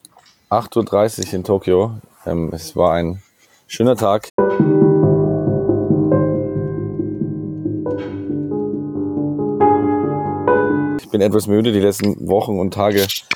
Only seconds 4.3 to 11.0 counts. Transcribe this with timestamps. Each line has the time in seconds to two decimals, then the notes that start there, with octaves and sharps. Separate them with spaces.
4.38 G3 B4
4.60 D#3
4.82 D#3
5.03 G#1
5.25 G3
5.47 G#1
5.69 G#2
5.90 D#3
6.12 G#1 C5
6.34 D#3
6.55 G#1
6.77 G#2
6.99 G#2
7.21 D#3
7.43 G3
7.65 G#2
7.86 G2 B4
8.08 G2
8.29 D3
8.51 G#3
8.73 D3
8.95 G2
9.17 D3
9.39 G#3
9.60 G2 G#4
9.82 G2
10.03 D3
10.25 G2
10.48 G#3 B4
10.70 D3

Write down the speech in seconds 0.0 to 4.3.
8.30 Uhr in Tokio. Ähm, es war ein schöner Tag.